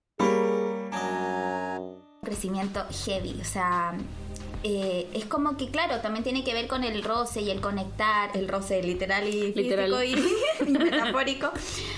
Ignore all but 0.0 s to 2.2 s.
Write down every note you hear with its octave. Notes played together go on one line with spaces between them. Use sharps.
G3 A#3 C#4 G#4 A#4 B5
F#2 F#3 D4 D#5 G#5 A#5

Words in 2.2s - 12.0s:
crecimiento heavy. O sea, eh, es como que, claro, también tiene que ver con el roce y el conectar, el roce literal y físico Literal. y, y metafórico.